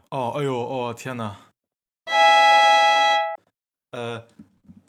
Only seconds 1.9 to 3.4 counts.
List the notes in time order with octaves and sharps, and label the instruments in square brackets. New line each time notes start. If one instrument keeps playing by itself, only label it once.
[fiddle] E5 G#5